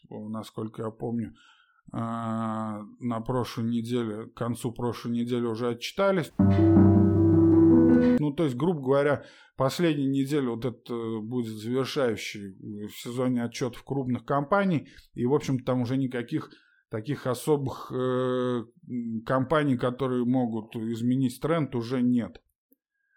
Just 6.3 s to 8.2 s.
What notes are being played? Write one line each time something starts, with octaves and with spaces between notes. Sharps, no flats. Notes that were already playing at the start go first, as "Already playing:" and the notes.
G2
E3
G2
G2
E3
E3
E3
B3
B3